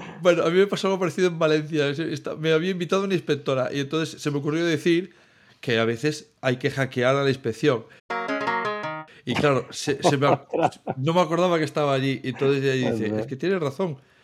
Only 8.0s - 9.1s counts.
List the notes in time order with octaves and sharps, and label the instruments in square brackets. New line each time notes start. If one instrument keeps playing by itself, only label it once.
[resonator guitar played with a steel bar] F#3 A#3
G#3 C#4
G#3
F#3 A#3
G#3
D#3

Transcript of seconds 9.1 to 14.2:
Y claro, no me acordaba que estaba allí. Y entonces ella dice: Es que tienes razón.